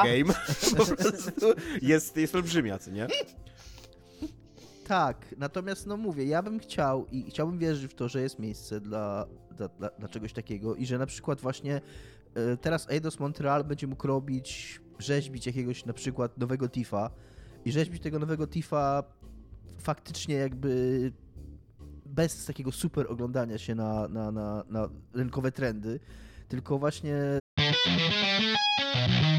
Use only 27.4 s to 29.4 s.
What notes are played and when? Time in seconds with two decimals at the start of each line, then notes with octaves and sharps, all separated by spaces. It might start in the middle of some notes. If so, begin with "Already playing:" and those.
27.59 D3
27.73 B4
27.86 F2
27.98 E3
28.11 G#3
28.22 G3
28.39 A3
28.55 G#5
28.78 C#4
28.94 B2
29.08 B1
29.22 D#3